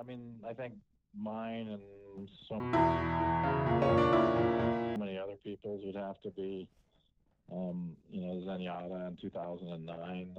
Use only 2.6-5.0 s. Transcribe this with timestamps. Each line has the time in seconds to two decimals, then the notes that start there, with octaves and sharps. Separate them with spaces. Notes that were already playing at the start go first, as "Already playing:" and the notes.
Already playing: B2
2.73 E2 E4
2.97 E3
3.20 E3
3.43 C#3
3.66 A#2
3.82 C#4
3.89 A#2
3.97 D4
4.12 A#2 E4
4.36 A#2
4.59 A#2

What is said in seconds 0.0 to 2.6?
mean, I think mine and so